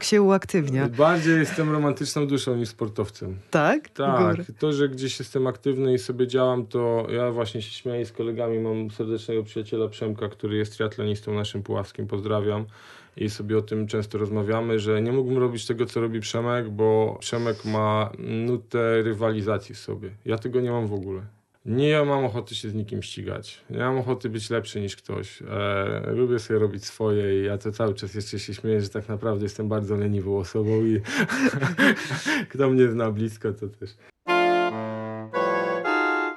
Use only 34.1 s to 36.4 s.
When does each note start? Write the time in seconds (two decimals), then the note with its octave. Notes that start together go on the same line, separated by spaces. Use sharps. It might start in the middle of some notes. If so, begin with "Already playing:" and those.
34.28 F3 A3 D4 F4
34.71 A2
35.34 A2 F3 G3 B4 C#5
35.84 D#4 F4 F#4 G#4 A4 F5